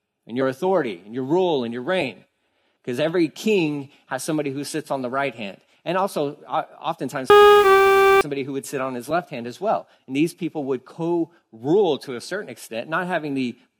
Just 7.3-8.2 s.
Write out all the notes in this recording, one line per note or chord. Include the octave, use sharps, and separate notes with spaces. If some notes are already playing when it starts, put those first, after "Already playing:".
Already playing: G#4
G4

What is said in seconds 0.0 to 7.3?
and your authority and your rule and your reign? Because every king has somebody who sits on the right hand and also uh, oftentimes